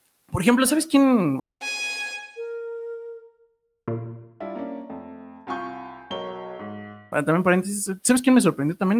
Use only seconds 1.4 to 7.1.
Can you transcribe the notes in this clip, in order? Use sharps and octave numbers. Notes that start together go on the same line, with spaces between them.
G#5
A#4
A#2
G3 D4 E4 F4
A#3 C#4 D4
F2 A3
C2 F4 G#5 C#6 G6
B1 F#3 A#4 C#5 G7
G#2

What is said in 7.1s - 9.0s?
ah, También paréntesis, ¿sabes quién me sorprendió también?